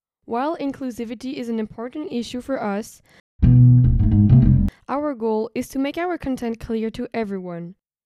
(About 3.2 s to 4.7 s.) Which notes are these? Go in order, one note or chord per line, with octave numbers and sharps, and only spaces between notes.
B2 E3
D1
G#2 A3
G#2
C3 A#3
F1 G3